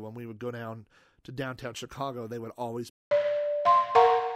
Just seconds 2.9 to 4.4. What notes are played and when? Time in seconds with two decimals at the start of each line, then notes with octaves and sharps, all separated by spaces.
3.11 D5
3.65 F5 C6
3.95 A#4 F5 F#5 A#5 C#6